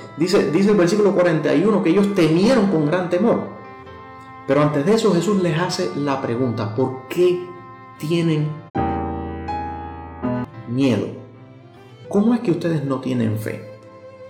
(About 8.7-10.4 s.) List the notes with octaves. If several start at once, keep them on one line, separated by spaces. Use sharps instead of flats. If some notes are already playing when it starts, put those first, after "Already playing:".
E2 C#3 E3 G3 A#3 G5
G#5
B2 G#3 B3